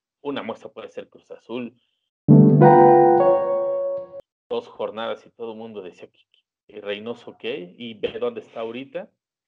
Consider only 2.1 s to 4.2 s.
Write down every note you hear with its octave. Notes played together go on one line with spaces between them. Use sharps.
D3 G3 A3 B3
F4 B4 F#5 G5 A#5
C#5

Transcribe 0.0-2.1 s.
una muestra puede ser Cruz Azul,